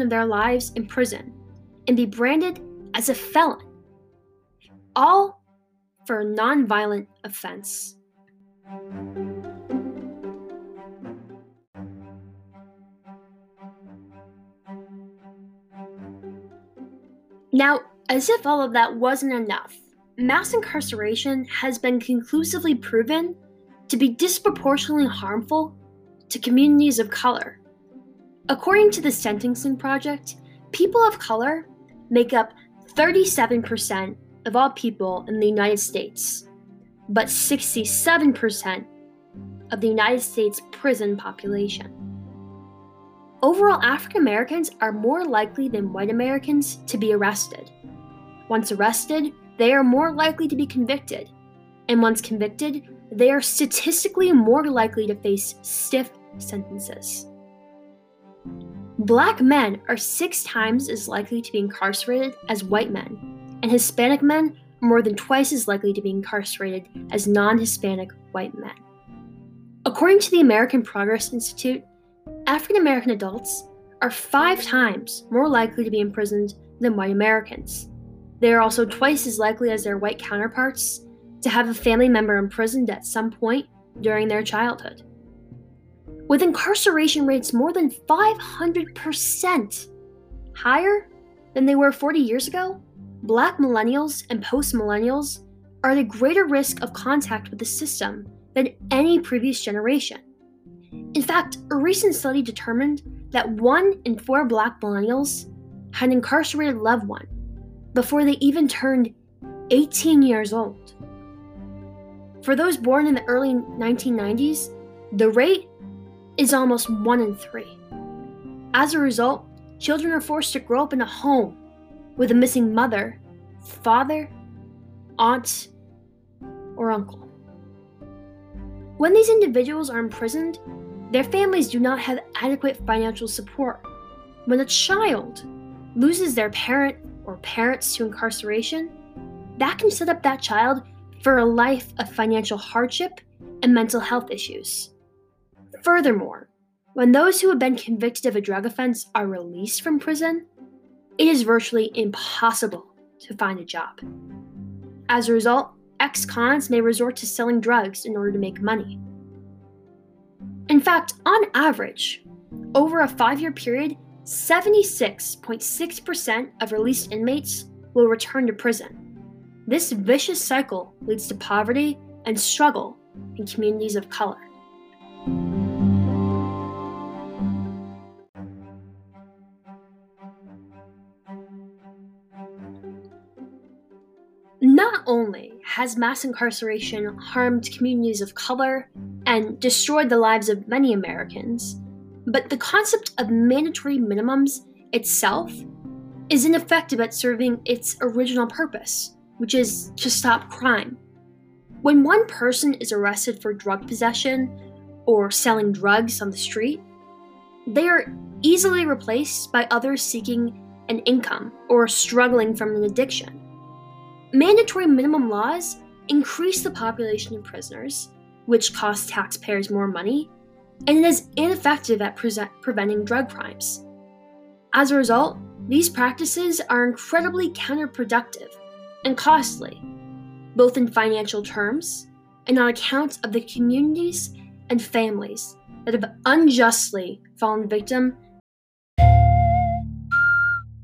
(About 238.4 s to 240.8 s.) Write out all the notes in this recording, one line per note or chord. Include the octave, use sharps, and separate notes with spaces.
D2 A2 F5
F6